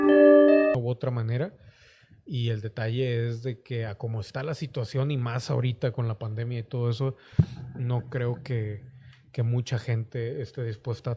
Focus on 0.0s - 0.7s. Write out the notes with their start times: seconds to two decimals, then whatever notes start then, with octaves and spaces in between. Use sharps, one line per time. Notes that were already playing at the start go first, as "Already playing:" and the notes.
Already playing: D4 G4
0.09 D5
0.48 D#5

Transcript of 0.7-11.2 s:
u otra manera. Y el detalle es de que a como está la situación y más ahorita con la pandemia y todo eso, no creo que, que mucha gente esté dispuesta a